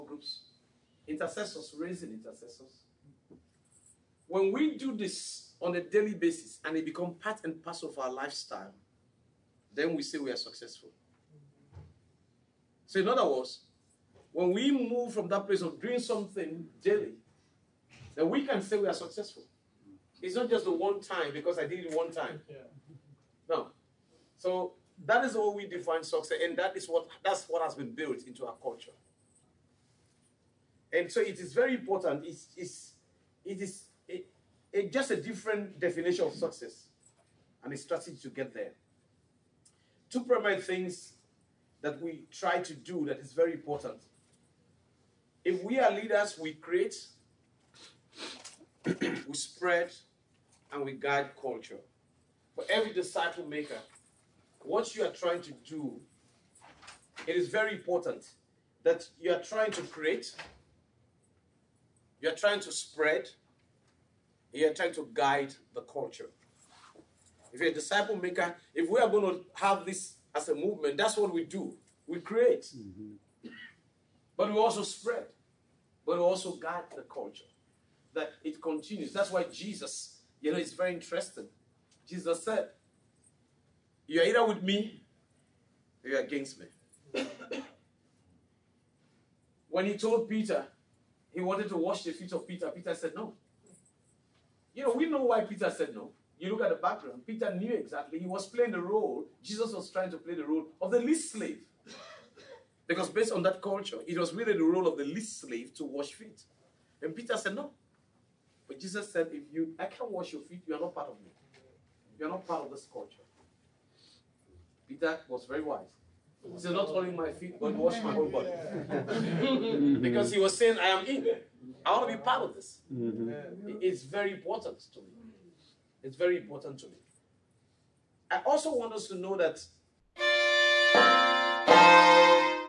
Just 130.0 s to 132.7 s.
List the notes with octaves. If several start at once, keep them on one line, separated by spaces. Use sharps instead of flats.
F4 D5
A#3 C4
D#3 F3 D#4 F4 C5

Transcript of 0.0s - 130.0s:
groups, intercessors raising intercessors. When we do this on a daily basis and it becomes part and parcel of our lifestyle, then we say we are successful. So, in other words, when we move from that place of doing something daily, then we can say we are successful. It's not just the one time because I did it one time. No. So that is how we define success, and that is what that's what has been built into our culture. And so it is very important. It's, it's it is it, it just a different definition of success and a strategy to get there. Two primary things that we try to do that is very important. If we are leaders, we create, we spread, and we guide culture. For every disciple maker, what you are trying to do, it is very important that you are trying to create, you are trying to spread, you are trying to guide the culture. If you're a disciple maker, if we are going to have this as a movement, that's what we do. We create, mm-hmm. but we also spread, but we also guide the culture. That it continues. That's why Jesus, you know, it's very interesting. Jesus said, You're either with me or you're against me. when he told Peter, he wanted to wash the feet of Peter, Peter said no. You know, we know why Peter said no. You look at the background, Peter knew exactly. He was playing the role, Jesus was trying to play the role of the least slave. Because based on that culture, it was really the role of the least slave to wash feet. And Peter said, No. But Jesus said, If you I can't wash your feet, you are not part of me. You are not part of this culture. Peter was very wise. He said, Not only my feet, but wash my whole body. because he was saying, I am in. I want to be part of this. Mm-hmm. It's very important to me. It's very important to me. I also want us to know that